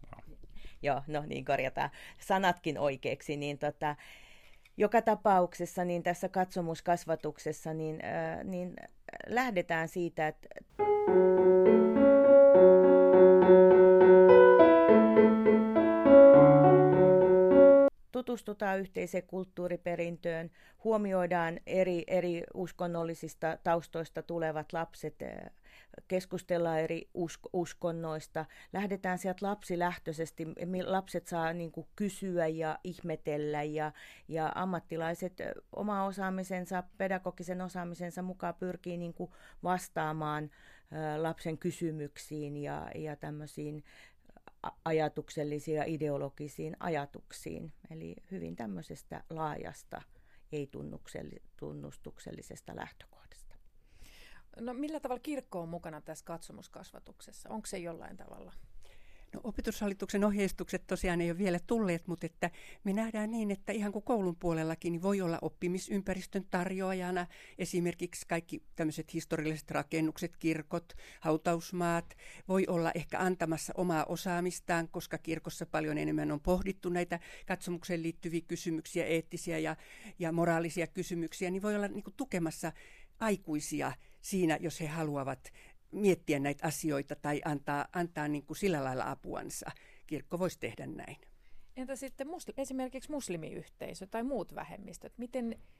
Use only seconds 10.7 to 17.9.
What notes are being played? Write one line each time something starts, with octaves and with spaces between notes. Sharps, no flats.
G#4
F#3
F#3
A3
C#4
C#4
F#3
C#4
F#3
F#3
F#3
F#3
B4
E4
A3
A3
A3
E4
C#4
D3
F#4
F#3
F#3
C#4